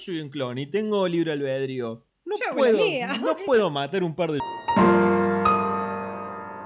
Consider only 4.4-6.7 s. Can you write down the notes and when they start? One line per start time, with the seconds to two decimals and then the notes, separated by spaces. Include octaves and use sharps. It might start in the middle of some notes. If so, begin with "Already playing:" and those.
Already playing: A#5
4.68 A#5
4.77 G2 F3 A#3 C6
5.45 D#6